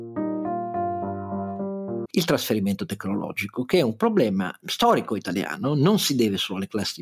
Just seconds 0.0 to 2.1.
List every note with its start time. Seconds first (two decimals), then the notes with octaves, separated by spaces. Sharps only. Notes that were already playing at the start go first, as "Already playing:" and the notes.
Already playing: A#2
0.16 G3 D#4
0.45 A#2 F4
0.74 G2 F4
1.02 G2
1.32 G3
1.59 G3
1.88 A#2